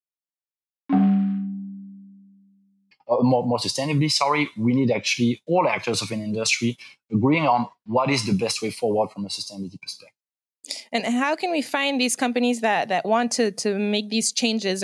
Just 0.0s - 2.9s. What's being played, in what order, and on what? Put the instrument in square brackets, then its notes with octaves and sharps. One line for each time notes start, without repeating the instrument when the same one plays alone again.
[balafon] G3 C#4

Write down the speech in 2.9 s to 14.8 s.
uh, more, more sustainably. Sorry, we need actually all actors of an industry agreeing on what is the best way forward from a sustainability perspective. And how can we find these companies that, that want to, to make these changes?